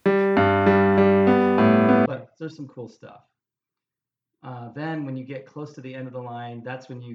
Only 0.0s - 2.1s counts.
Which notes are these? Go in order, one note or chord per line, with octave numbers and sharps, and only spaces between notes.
G3
G2
G3
G3
B3
A2
B3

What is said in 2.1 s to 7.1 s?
but there's some cool stuff. Uh, then when you get close to the end of the line, that's when you